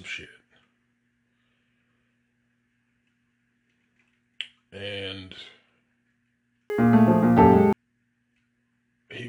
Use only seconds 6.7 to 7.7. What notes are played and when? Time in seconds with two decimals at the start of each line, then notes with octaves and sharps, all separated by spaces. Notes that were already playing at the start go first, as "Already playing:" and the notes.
Already playing: G#4
6.78 A#2
6.93 A3
7.08 F3
7.22 A#2
7.37 F#2 G4 A4
7.52 G#3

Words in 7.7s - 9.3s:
he